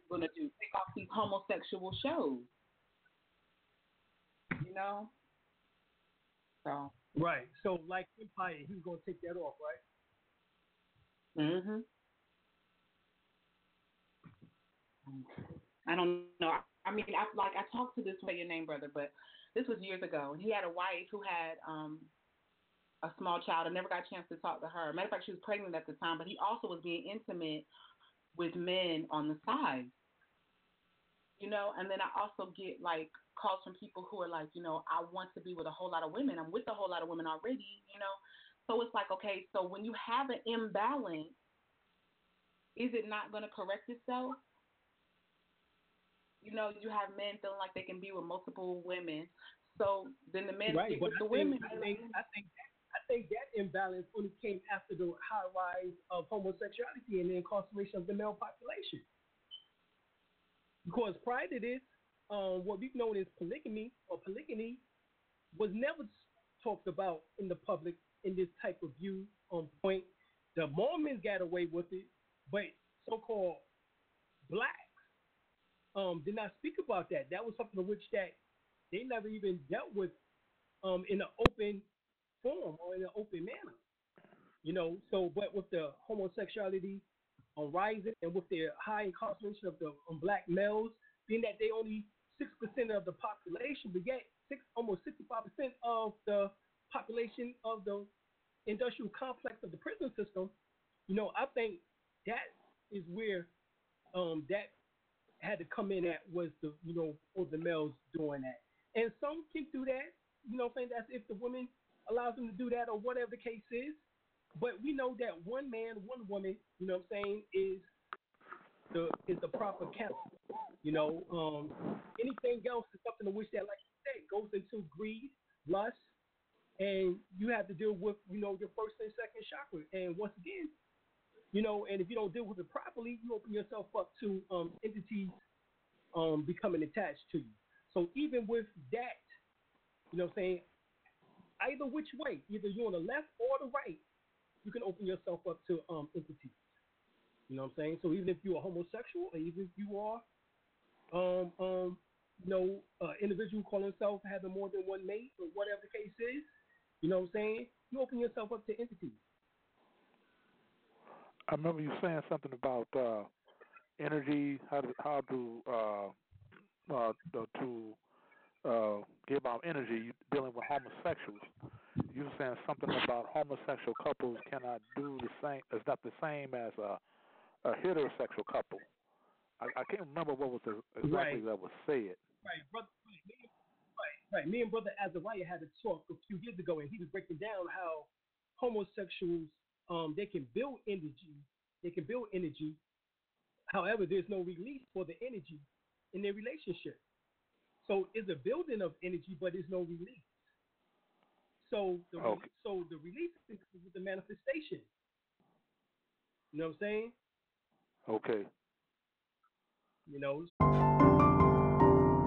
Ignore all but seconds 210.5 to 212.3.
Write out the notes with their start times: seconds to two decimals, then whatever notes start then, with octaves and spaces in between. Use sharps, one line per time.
210.60 G1 C6
210.81 A5
211.00 F2 C3 G3 D4 C6
211.19 D6
211.39 G1 C6
211.80 F2 C3 G3 D4 A#5